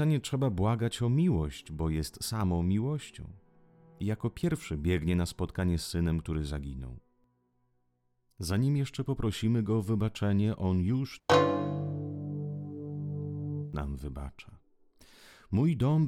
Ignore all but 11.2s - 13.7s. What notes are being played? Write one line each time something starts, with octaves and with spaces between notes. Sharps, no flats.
G2 D3 E3 C#4 F4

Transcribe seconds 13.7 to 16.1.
nam wybacza. Mój dom